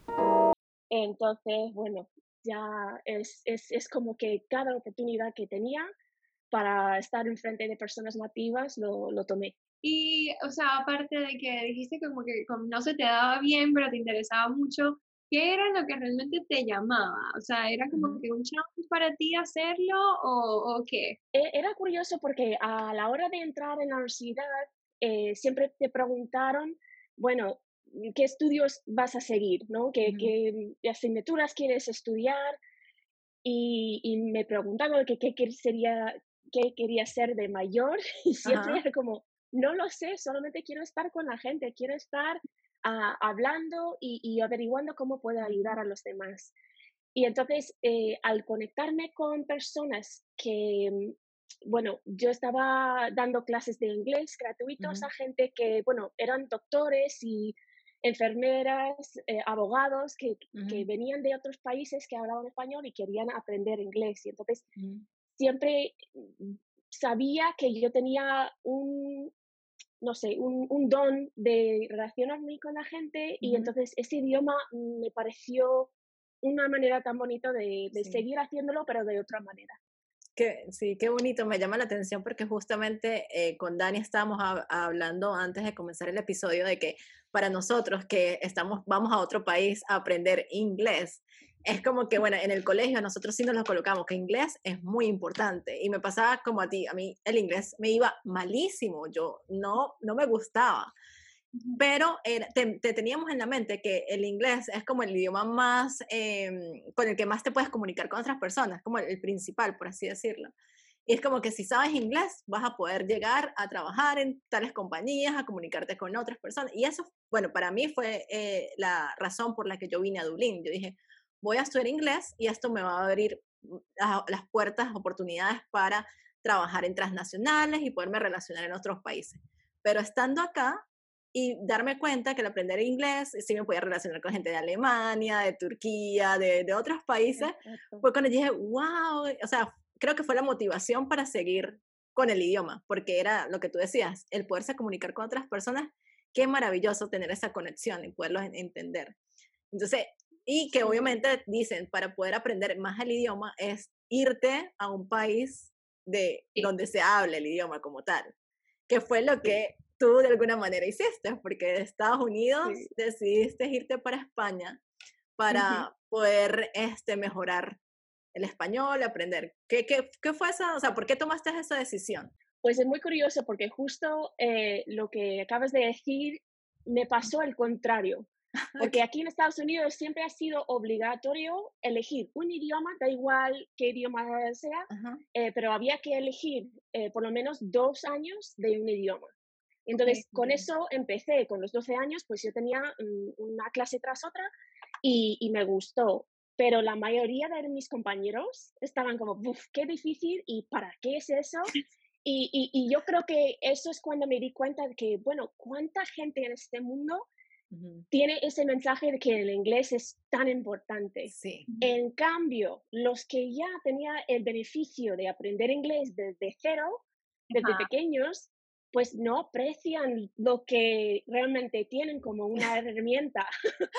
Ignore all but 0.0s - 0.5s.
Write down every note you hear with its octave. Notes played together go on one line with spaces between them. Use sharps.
A#4
E3 G3 A#3 G#4